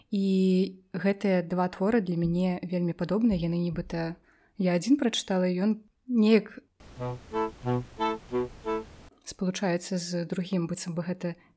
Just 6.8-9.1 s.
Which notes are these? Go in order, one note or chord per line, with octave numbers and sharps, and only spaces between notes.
B2
A3 E4 A4
B2
A3 E4 A4
B2
A3 E4 A4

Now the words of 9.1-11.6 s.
спалучаецца з другім быццам бы гэта